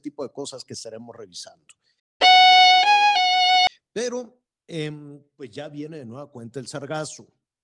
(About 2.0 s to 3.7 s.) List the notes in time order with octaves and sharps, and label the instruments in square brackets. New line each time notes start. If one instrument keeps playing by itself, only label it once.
[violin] F#5
G#5
F#5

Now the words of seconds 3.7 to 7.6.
Pero em, pues ya viene de nueva cuenta el sargazo